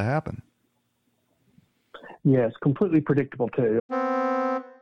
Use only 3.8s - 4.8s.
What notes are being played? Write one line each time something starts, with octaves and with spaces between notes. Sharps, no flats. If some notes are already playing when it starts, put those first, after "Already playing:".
B3 C4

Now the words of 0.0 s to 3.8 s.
happen. Yes, completely predictable too.